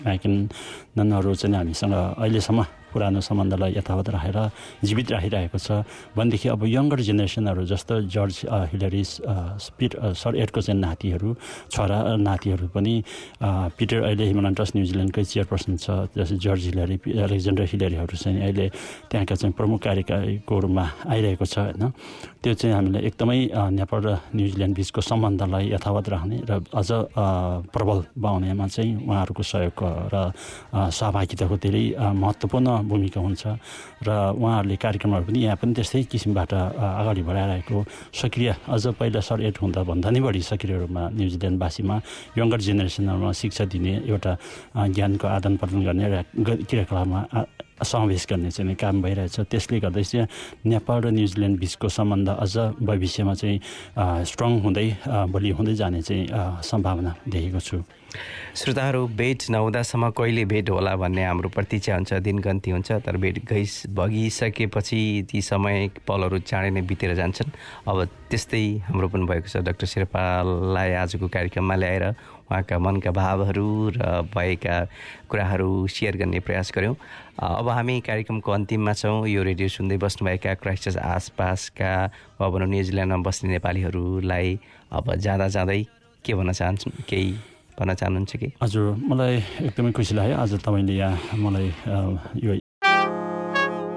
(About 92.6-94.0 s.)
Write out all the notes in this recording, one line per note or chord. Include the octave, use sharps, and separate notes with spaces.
G#2 F3 G#3 G4
C#5